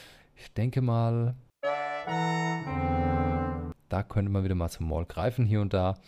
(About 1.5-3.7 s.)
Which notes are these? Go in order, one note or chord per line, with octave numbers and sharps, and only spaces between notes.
D3 D5 E5
E3 A4 F#5 A#5
E2 D3 C4